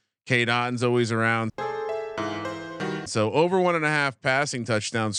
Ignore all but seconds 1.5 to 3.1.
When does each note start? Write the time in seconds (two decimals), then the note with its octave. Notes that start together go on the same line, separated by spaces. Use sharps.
1.58 G#4 A4 C5 D5
1.89 E5
2.17 G#2 E3 F5
2.45 C5
2.80 D#3 G3 F#4